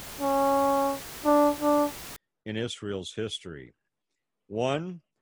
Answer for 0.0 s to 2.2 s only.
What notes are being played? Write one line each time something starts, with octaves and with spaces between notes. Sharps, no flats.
C#4
D4
D4